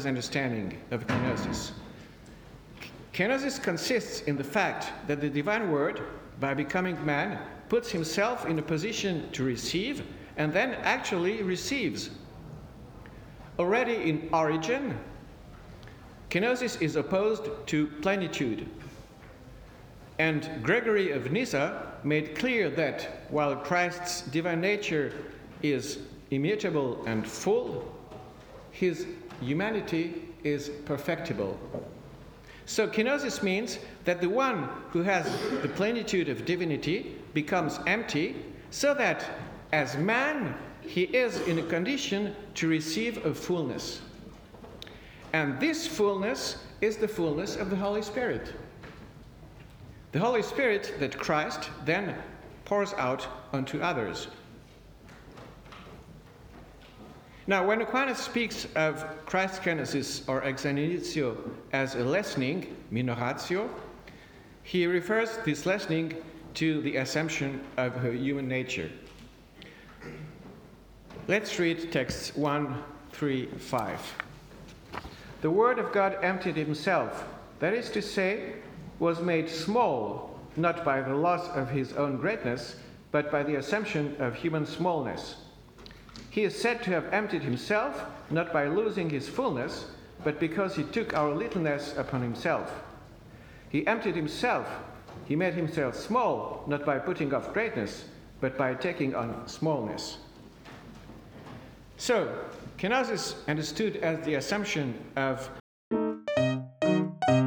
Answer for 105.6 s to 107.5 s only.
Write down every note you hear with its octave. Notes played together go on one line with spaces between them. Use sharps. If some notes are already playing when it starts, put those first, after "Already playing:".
A3 D#4
D5
C3 D#5
D#3 F#3 D#5
F#5
C3 D#5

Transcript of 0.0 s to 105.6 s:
understanding of kenosis. Kenosis consists in the fact that the divine word, by becoming man, puts himself in a position to receive and then actually receives. Already in origin, kenosis is opposed to plenitude. And Gregory of Nyssa made clear that while Christ's divine nature is immutable and full, his humanity is perfectible. So, kenosis means that the one who has the plenitude of divinity becomes empty, so that as man he is in a condition to receive a fullness. And this fullness is the fullness of the Holy Spirit. The Holy Spirit that Christ then pours out unto others. Now, when Aquinas speaks of Christ's kenosis or ex initio as a lessening, minoratio, he refers this lessening to the assumption of her human nature. Let's read texts 1, 3, 5. The Word of God emptied himself, that is to say, was made small, not by the loss of his own greatness, but by the assumption of human smallness. He is said to have emptied himself, not by losing his fullness, but because he took our littleness upon himself. He emptied himself, he made himself small, not by putting off greatness, but by taking on smallness. So, kenosis, understood as the assumption of